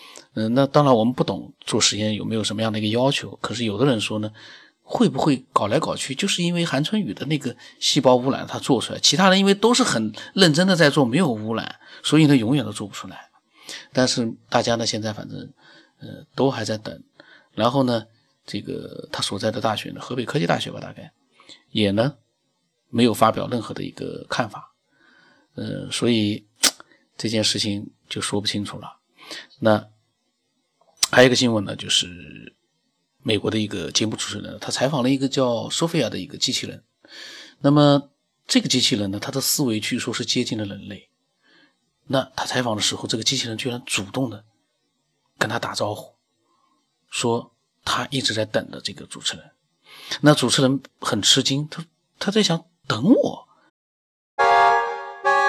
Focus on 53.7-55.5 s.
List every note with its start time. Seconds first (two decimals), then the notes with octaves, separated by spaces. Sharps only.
54.39 G4 A#4 C#5 F5 G#5
55.24 G4 C#5 G#5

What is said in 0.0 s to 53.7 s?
嗯，那当然，我们不懂做实验有没有什么样的一个要求。可是有的人说呢，会不会搞来搞去，就是因为韩春雨的那个细胞污染他做出来，其他人因为都是很认真的在做，没有污染，所以呢永远都做不出来。但是大家呢现在反正呃都还在等。然后呢，这个他所在的大学呢，河北科技大学吧，大概也呢没有发表任何的一个看法。呃，所以这件事情就说不清楚了。那。还有一个新闻呢，就是美国的一个节目主持人，他采访了一个叫索菲亚的一个机器人。那么这个机器人呢，它的思维据说是接近了人类。那他采访的时候，这个机器人居然主动的跟他打招呼，说他一直在等着这个主持人。那主持人很吃惊，他他在想等我。